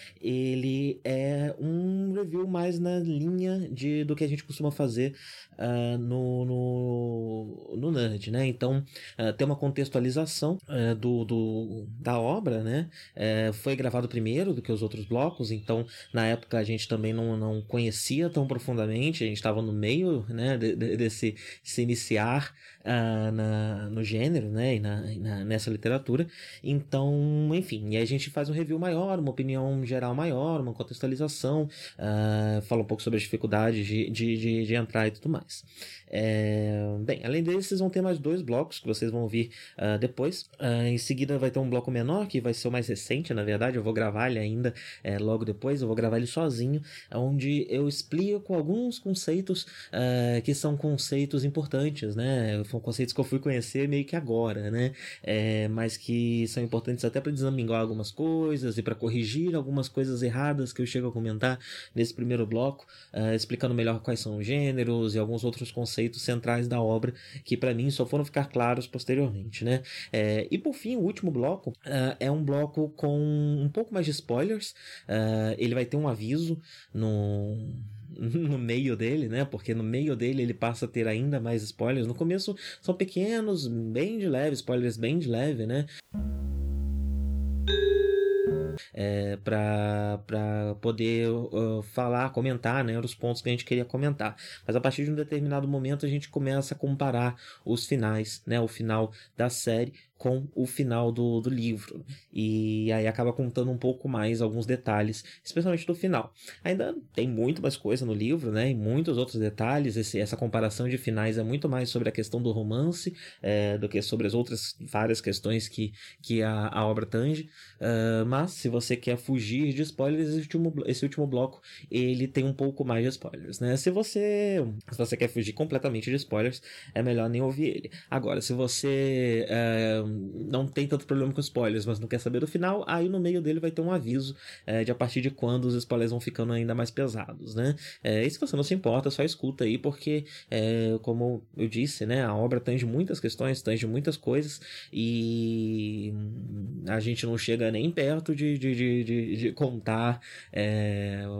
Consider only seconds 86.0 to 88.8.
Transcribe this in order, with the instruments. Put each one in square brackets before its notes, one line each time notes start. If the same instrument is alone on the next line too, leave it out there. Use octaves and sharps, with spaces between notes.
[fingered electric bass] C#2 G#3
[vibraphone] G4 G#4
[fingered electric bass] D#3 A#3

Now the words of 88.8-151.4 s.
É, pra, pra poder uh, falar, comentar, né? Os pontos que a gente queria comentar. Mas a partir de um determinado momento a gente começa a comparar os finais, né? O final da série com o final do, do livro. E aí acaba contando um pouco mais alguns detalhes, especialmente do final. Ainda tem muito mais coisa no livro, né? E muitos outros detalhes. Esse, essa comparação de finais é muito mais sobre a questão do romance é, do que sobre as outras várias questões que, que a, a obra tange. Uh, mas se você quer fugir de spoilers, esse último, esse último bloco ele tem um pouco mais de spoilers, né? Se você, se você quer fugir completamente de spoilers, é melhor nem ouvir ele. Agora, se você uh, não tem tanto problema com spoilers, mas não quer saber do final, aí no meio dele vai ter um aviso é, de a partir de quando os spoilers vão ficando ainda mais pesados, né? É, e se você não se importa, só escuta aí, porque, é, como eu disse, né, a obra tange muitas questões, tange muitas coisas, e a gente não chega nem perto de, de, de, de, de contar é,